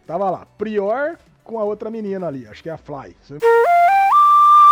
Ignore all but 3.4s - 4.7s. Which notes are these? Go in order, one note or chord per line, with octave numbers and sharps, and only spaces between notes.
A#4
F5
G5
D6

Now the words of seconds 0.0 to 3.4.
Tava lá, Prior com a outra menina ali, acho que é a Fly, se não